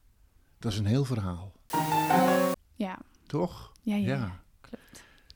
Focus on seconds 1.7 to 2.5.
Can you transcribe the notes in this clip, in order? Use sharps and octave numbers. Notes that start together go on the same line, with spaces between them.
D#3 A#5
A5
F#3 C4 F#5
C#5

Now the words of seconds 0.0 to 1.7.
Dat is een heel verhaal.